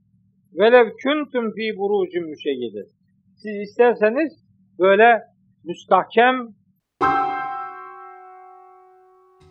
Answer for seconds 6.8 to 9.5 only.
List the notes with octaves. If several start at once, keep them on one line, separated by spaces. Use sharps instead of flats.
F#4 G5 C6 E6 G6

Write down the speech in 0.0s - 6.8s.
Velev küntüm fi burucun müşeyyide. Siz isterseniz böyle müstahkem